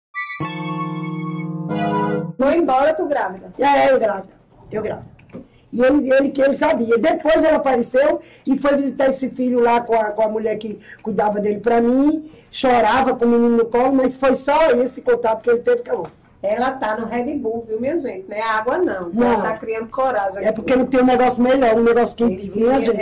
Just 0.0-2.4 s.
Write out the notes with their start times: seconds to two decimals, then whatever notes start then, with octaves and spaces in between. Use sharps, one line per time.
0.14 D6 B6 C#7
0.40 D#3 F3 A5 C#6
1.69 G#2 G#4 B4 F5